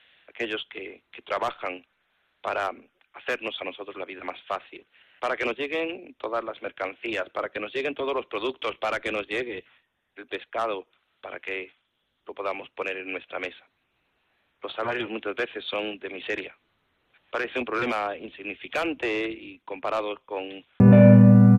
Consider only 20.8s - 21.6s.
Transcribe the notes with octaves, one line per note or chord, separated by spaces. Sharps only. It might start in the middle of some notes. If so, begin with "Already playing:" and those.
Already playing: A#2 G3 B3
D5